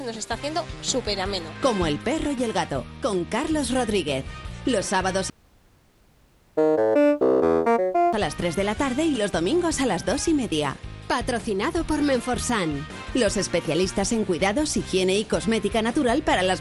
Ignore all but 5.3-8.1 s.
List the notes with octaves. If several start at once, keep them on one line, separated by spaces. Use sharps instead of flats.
D#3
A2
D4
C2
E2
A#3
F#3
F4